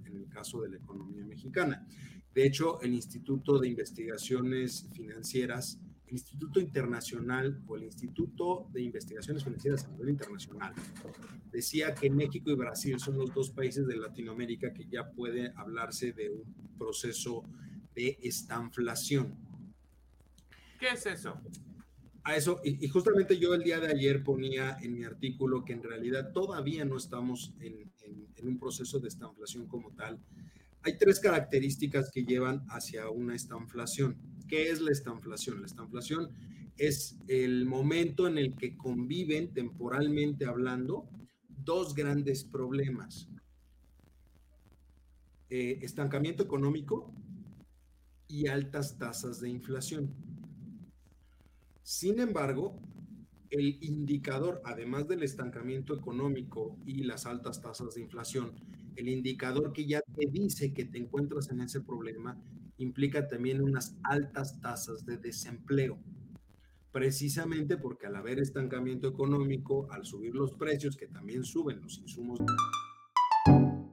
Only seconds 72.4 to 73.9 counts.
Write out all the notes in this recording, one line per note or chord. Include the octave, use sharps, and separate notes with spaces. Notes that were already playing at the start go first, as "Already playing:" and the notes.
Already playing: A2 F#3 B3 D4
E6
D6
D6
B5
A5
F#2 C#3 F#3 B3 D4 G#5